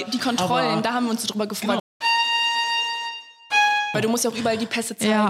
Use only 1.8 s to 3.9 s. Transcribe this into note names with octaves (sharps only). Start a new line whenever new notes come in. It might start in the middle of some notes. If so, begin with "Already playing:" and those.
A#5
G#5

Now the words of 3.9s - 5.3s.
weil du musst ja auch überall die Pässe zeigen Ja.